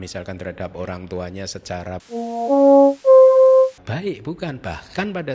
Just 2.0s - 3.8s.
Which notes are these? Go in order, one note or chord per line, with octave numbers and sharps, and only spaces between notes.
A#3
C#4
C5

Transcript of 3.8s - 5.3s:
baik bukan? Bahkan pada